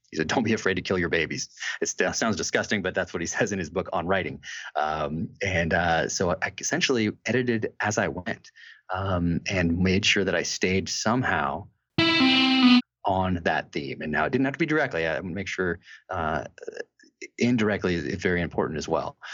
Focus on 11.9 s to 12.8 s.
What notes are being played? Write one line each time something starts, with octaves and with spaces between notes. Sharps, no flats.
E4
C4
B3